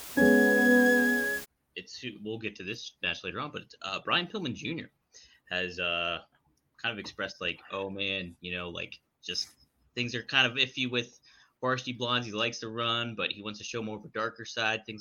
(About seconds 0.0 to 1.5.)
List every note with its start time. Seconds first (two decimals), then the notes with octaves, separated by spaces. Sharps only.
0.17 G#3 B3 C#4 G#6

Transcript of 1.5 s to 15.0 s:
it's we'll get to this match later on, but uh, Brian Pillman Jr. has uh kind of expressed like, oh man, you know, like just things are kind of iffy with Varsity Blondes. He likes to run, but he wants to show more of a darker side, things